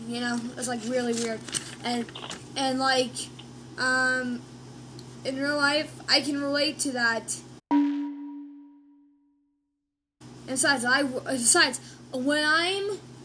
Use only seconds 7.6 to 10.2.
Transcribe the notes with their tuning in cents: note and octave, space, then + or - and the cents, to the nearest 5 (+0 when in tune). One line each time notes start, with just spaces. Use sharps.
D4 -45